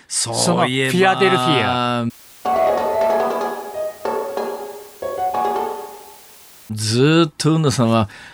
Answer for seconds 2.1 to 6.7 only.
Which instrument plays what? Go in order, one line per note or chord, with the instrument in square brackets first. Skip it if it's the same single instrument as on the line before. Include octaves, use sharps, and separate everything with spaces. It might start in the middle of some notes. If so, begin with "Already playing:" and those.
[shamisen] C#4 [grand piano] F#5
[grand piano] E5
[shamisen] F#4
[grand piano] D#5
[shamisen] G#4 [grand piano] C#5
[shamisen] A4 [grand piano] D#5
[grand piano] E5
[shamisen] A4
G#4
B3
E4
G#4
[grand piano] D#5
[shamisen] A4 [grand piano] C#5
[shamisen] G#4
[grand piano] C#5
F#5
[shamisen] F#4 [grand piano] G#5
[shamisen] G#4
A4